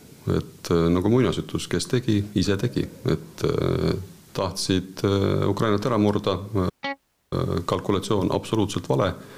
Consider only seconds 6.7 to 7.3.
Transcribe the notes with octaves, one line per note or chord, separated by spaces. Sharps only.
C#4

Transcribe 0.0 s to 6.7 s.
et äh, nagu muinasjutus, kes tegi, ise tegi, et äh, tahtsid äh, Ukrainat ära murda,